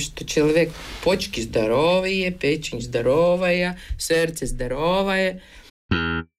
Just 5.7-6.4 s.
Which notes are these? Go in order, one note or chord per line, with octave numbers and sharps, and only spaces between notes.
E2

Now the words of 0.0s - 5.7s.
что человек почки здоровые, печень здоровая, сердце здоровое.